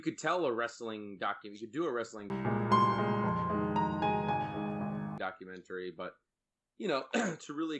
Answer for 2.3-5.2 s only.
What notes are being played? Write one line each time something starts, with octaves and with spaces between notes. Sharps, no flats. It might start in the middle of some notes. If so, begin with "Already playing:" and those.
Already playing: C2
A#2 G#3
C2 C6
A#2 G#3
F2
D#3 G#3
F2 A#5
D#3 G#3 G#5
G#1 G#5
G#2 D#3 G#3
G#1